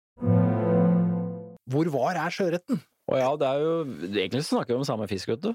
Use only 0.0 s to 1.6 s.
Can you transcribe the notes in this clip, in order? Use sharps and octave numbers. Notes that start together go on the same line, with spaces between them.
A2 F3 B3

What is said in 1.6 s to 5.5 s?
Hvor var er sjøørreten? Og ja, det er jo Egentlig så snakker vi om samme fisk, vet du.